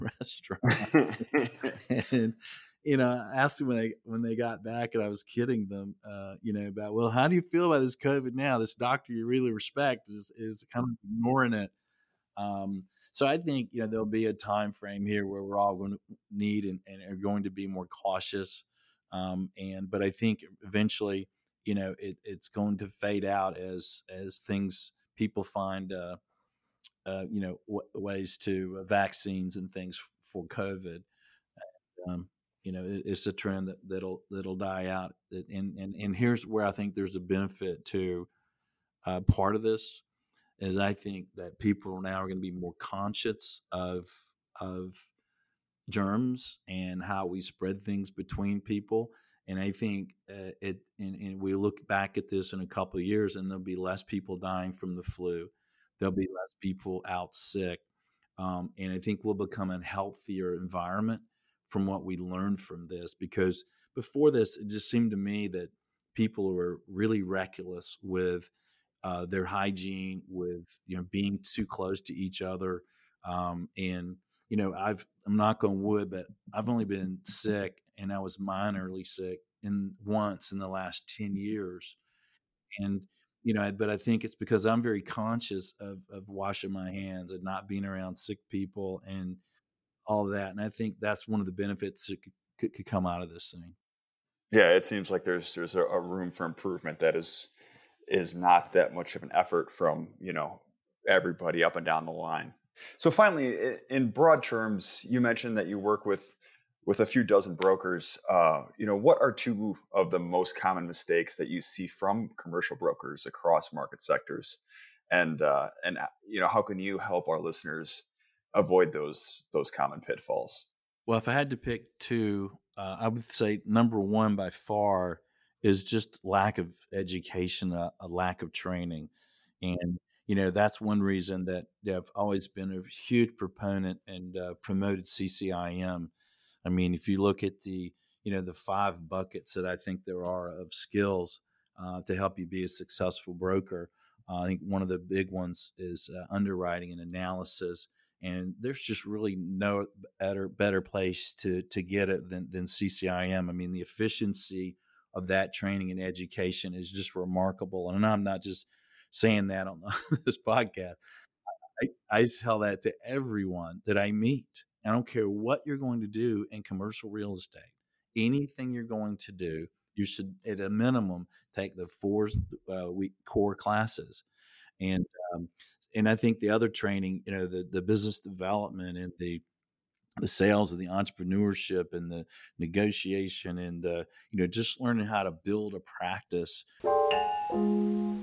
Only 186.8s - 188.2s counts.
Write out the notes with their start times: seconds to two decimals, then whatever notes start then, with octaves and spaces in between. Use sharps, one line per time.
186.84 G#4 A4 D5 G5 C6
187.11 F#5 G#5 A6 E7 F7
187.50 G#3 F4 B4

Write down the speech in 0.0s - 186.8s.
restaurant, and you know, I asked them when they when they got back, and I was kidding them, uh, you know, about well, how do you feel about this COVID now? This doctor you really respect is is kind of ignoring it. Um, so I think you know there'll be a time frame here where we're all going to need and, and are going to be more cautious. Um, and but I think eventually, you know, it, it's going to fade out as as things people find uh, uh, you know, w- ways to uh, vaccines and things for COVID. Um, you know, it, it's a trend that that'll that'll die out. And and and here's where I think there's a benefit to uh, part of this is I think that people now are going to be more conscious of of germs and how we spread things between people. And I think uh, it, and, and, we look back at this in a couple of years, and there'll be less people dying from the flu. There'll be less people out sick, um, and I think we'll become a healthier environment from what we learned from this. Because before this, it just seemed to me that people were really reckless with uh, their hygiene, with you know being too close to each other, um, and you know I've I'm not going wood, but I've only been sick, and I was minorly sick in once in the last ten years, and you know, but I think it's because I'm very conscious of of washing my hands and not being around sick people and all that, and I think that's one of the benefits that could, could, come out of this thing. Yeah, it seems like there's there's a, a room for improvement that is is not that much of an effort from you know everybody up and down the line. So finally, in broad terms, you mentioned that you work with with a few dozen brokers. Uh, you know, what are two of the most common mistakes that you see from commercial brokers across market sectors, and uh, and uh, you know, how can you help our listeners avoid those those common pitfalls? Well, if I had to pick two, uh, I would say number one by far is just lack of education, a, a lack of training, and you know that's one reason that I've always been a huge proponent and uh, promoted CCIM. I mean, if you look at the you know the five buckets that I think there are of skills uh, to help you be a successful broker, uh, I think one of the big ones is uh, underwriting and analysis. And there's just really no better better place to to get it than than CCIM. I mean, the efficiency of that training and education is just remarkable. And I'm not just saying that on this podcast. I, I tell that to everyone that I meet. I don't care what you're going to do in commercial real estate. Anything you're going to do, you should, at a minimum, take the four uh, week core classes. And um, and I think the other training, you know, the the business development and the the sales and the entrepreneurship and the negotiation and the you know just learning how to build a practice